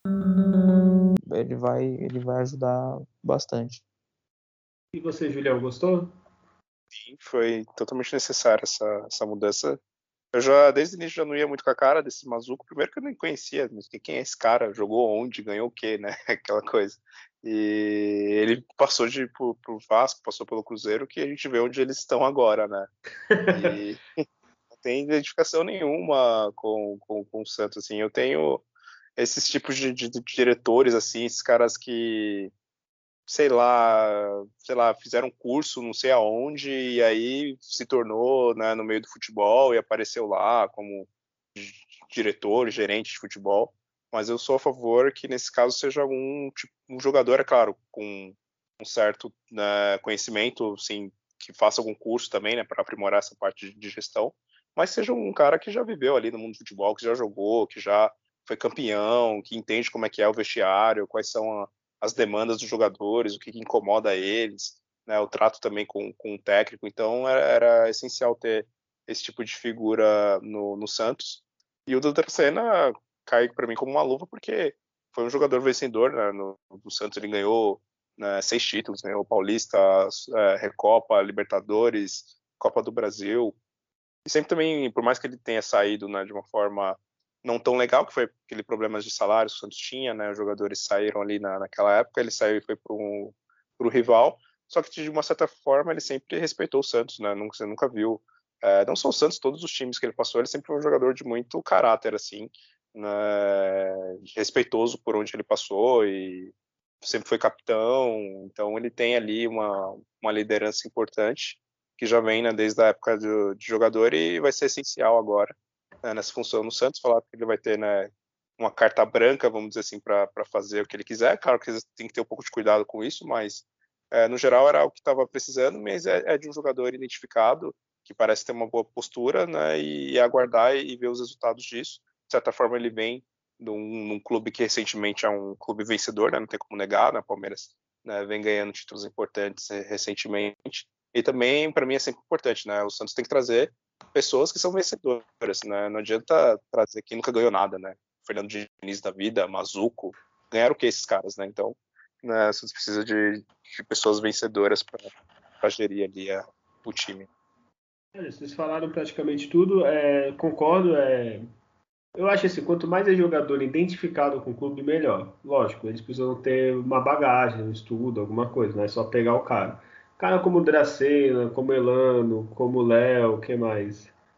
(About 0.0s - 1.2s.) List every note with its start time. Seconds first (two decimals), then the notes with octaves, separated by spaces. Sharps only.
0.05 G3
0.21 F#3
0.37 G3
0.53 F#3
0.68 F#3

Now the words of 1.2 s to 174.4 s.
ele vai, ele vai ajudar bastante. E você, Julião, gostou? Sim, foi totalmente necessária essa, essa mudança eu já, desde o início, já não ia muito com a cara desse Mazuco. Primeiro que eu nem conhecia, mas quem é esse cara? Jogou onde? Ganhou o quê, né? Aquela coisa. E ele passou de, pro, pro Vasco, passou pelo Cruzeiro, que a gente vê onde eles estão agora, né? E não tem identificação nenhuma com, com, com o Santos, assim. Eu tenho esses tipos de, de, de diretores, assim, esses caras que sei lá, sei lá, fizeram um curso não sei aonde e aí se tornou né, no meio do futebol e apareceu lá como diretor, gerente de futebol. Mas eu sou a favor que nesse caso seja algum tipo, um jogador, é claro, com um certo né, conhecimento, assim, que faça algum curso também, né, para aprimorar essa parte de gestão, mas seja um cara que já viveu ali no mundo do futebol, que já jogou, que já foi campeão, que entende como é que é o vestiário, quais são a, as demandas dos jogadores, o que, que incomoda eles, né, o trato também com, com o técnico. Então era, era essencial ter esse tipo de figura no, no Santos. E o Dutra Senna cai para mim como uma luva porque foi um jogador vencedor né, no, no Santos. Ele ganhou né, seis títulos, né, o Paulista, é, Recopa, Libertadores, Copa do Brasil. E sempre também, por mais que ele tenha saído né, de uma forma não tão legal, que foi aquele problemas de salário que o Santos tinha, né? Os jogadores saíram ali na, naquela época, ele saiu e foi para o rival, só que de uma certa forma ele sempre respeitou o Santos, né? Nunca, você nunca viu, é, não só o Santos, todos os times que ele passou, ele sempre foi um jogador de muito caráter, assim, né? respeitoso por onde ele passou e sempre foi capitão, então ele tem ali uma, uma liderança importante que já vem né, desde a época de, de jogador e vai ser essencial agora né, nessa função no Santos, falar que ele vai ter né, uma carta branca, vamos dizer assim, para fazer o que ele quiser. Claro que tem que ter um pouco de cuidado com isso, mas é, no geral era o que estava precisando, mas é, é, de um jogador identificado que parece ter uma boa postura, né? E, e aguardar e, e, ver os resultados disso. De certa forma, ele vem de um, num clube que recentemente é um clube vencedor, né? Não tem como negar, né? Palmeiras né, vem ganhando títulos importantes recentemente. E também, para mim, é sempre importante, né? O Santos tem que trazer pessoas que são vencedoras, né? Não adianta trazer quem nunca ganhou nada, né? Fernando Diniz da vida, Mazuco, ganharam o que esses caras, né? Então, né, Santos precisa de, de pessoas vencedoras para gerir ali a, o time. É, vocês falaram praticamente tudo, é, concordo. É, eu acho assim, quanto mais é jogador identificado com o clube, melhor. Lógico, eles precisam ter uma bagagem, um estudo, alguma coisa, não é só pegar o cara. Cara como Dracena, como Elano, como Léo, o que mais?